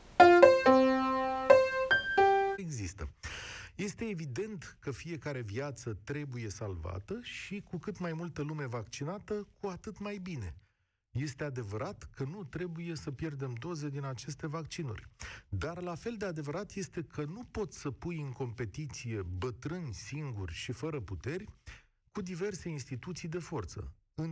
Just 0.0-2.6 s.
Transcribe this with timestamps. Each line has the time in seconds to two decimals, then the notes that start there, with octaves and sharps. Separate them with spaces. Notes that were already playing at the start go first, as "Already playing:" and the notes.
0.20 F4
0.42 C5
0.66 C4
1.50 C5
1.91 G6
2.17 G4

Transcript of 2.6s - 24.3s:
există. Este evident că fiecare viață trebuie salvată și cu cât mai multă lume vaccinată, cu atât mai bine. Este adevărat că nu trebuie să pierdem doze din aceste vaccinuri. Dar la fel de adevărat este că nu poți să pui în competiție bătrâni singuri și fără puteri cu diverse instituții de forță. În